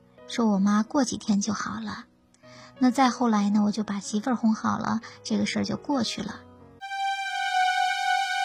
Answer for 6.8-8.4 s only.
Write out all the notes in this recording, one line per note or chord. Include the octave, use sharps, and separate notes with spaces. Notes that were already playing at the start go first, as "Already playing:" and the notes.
Already playing: G5
F#5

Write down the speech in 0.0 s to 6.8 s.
说我妈过几天就好了。那再后来呢，我就把媳妇儿哄好了，这个事儿就过去了。